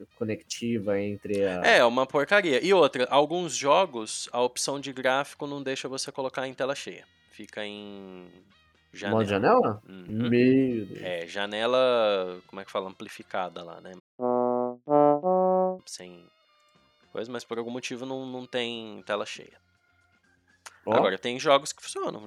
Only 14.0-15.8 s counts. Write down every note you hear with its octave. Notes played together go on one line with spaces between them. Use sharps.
B2
D3
F#3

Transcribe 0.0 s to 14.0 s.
conectiva entre a. É, uma porcaria. E outra, alguns jogos, a opção de gráfico não deixa você colocar em tela cheia. Fica em janela. modo janela? Uhum. Meu Deus. É, janela, como é que fala? Amplificada lá, né?